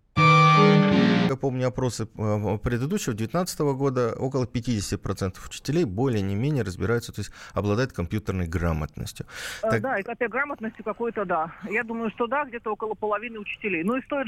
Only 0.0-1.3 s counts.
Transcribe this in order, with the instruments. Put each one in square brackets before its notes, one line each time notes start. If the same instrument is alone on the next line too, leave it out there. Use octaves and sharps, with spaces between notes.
[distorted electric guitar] D#3 [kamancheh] B4 D6
[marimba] G3 G#4 [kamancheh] D4
[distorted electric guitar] F3 A#3 [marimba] C#4